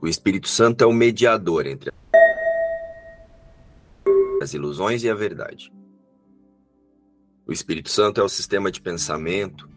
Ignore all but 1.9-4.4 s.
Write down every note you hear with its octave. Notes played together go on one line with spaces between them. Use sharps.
E5
G4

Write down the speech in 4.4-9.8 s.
as ilusões e a verdade. O Espírito Santo é o sistema de pensamento